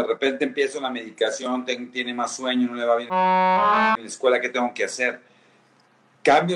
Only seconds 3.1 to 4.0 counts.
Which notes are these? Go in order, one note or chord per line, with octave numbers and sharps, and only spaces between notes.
F#3
G#3
A3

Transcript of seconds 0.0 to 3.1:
repente empiezo la medicación, tiene más sueño, no le va bien